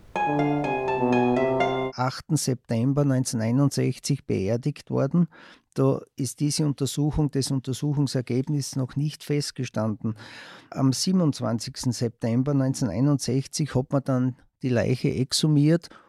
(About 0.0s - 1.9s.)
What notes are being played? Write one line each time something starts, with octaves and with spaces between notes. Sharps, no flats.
G#5
D3
F5
C3 G#5
A5
B2
G#5
C3 E5
F5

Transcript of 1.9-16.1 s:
8. September 1961 beerdigt worden. Da ist diese Untersuchung, das Untersuchungsergebnis noch nicht festgestanden. Am 27. September 1961 hat man dann die Leiche exhumiert